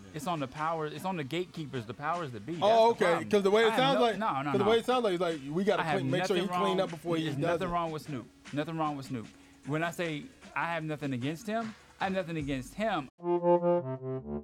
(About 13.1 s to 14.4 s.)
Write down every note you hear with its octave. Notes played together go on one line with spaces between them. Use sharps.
F3
F3
F3
C3
C3
D2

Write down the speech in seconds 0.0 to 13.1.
It's on the power. It's on the gatekeepers. The powers that be. Oh, That's the okay. Because the way it have sounds no, like, no, no, no. the way it sounds like, it's like we gotta clean, make sure he nothing clean up before he does nothing it. wrong with Snoop. Nothing wrong with Snoop. When I say I have nothing against him, I have nothing against him.